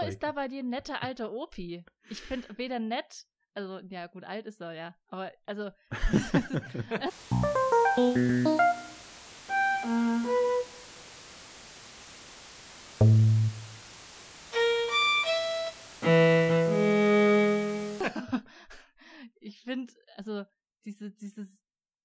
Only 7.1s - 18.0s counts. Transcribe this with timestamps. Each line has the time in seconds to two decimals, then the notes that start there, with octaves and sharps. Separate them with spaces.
7.31 B1
7.43 D5
7.55 C5
7.72 A#4
7.85 G5
7.97 B3
8.15 B2
8.29 B2
8.45 D#4
8.59 F5
9.50 G5
9.86 A#3
10.27 B4
13.01 A2
14.53 A#4
14.90 D6
15.25 E5
16.03 E3
16.70 G#3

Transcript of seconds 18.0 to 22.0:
ich finde, also diese, dieses